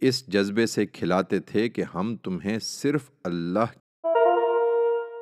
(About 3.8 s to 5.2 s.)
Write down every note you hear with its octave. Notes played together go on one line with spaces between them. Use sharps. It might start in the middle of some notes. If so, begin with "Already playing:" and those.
E4
A#4
F4
A#4